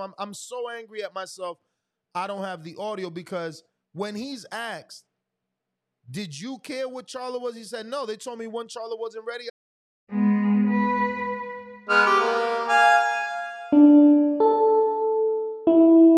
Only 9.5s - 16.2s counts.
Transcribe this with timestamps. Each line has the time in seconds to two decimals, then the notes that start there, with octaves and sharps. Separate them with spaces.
10.11 G#3 B3
10.67 B4
11.90 G#3 B3 F6
12.06 G4
12.20 A#3
12.69 F5 G#5
13.72 D4
14.40 A4
15.67 E4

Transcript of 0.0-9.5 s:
I'm I'm so angry at myself. I don't have the audio because when he's asked, did you care what Charlo was? He said, no. They told me one Charlo wasn't ready.